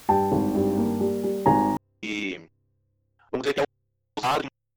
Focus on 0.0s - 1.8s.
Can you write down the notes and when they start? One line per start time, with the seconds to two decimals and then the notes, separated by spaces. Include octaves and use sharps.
0.09 G2 G5 A5
0.32 G#1
0.55 G2
0.78 A#3
1.00 G3
1.24 G3
1.46 G#1 G#5 A#5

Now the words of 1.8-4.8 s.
e, vamos dizer que é usado de